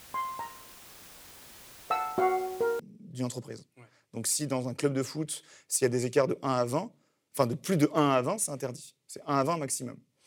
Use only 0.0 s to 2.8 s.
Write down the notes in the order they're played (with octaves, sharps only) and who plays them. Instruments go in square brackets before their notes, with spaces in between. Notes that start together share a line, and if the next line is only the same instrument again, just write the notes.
[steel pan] C6
A#5
F5 F#5 A5 E6
F#4 F5 F#5
A#4